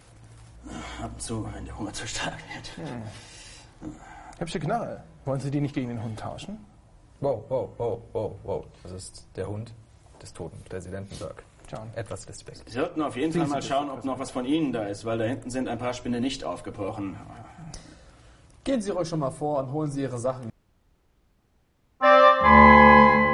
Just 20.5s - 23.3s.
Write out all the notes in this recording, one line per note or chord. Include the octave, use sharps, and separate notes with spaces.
C4 D5
D2 G#5 B5 C6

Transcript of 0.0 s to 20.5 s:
Ab und zu, wenn der Hunger zu stark wird. Hübsche Knarre. Wollen Sie die nicht gegen den Hund tauschen? Wow, wow, wow, wow, wow. Das ist der Hund des toten Präsidenten Burke. John. Etwas Respekt. Sie sollten auf jeden Fall mal schauen, ob noch was von Ihnen da ist, weil da hinten sind ein paar Spinne nicht aufgebrochen. Gehen Sie ruhig schon mal vor und holen Sie Ihre Sachen.